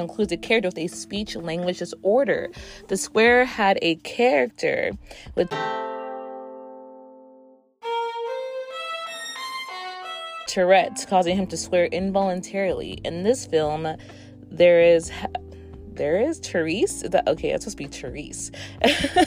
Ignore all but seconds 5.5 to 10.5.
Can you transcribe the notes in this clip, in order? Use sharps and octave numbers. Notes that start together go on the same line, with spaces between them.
A3 C4 G4
A#4
C5
E5
A#6
C6
F#4
E5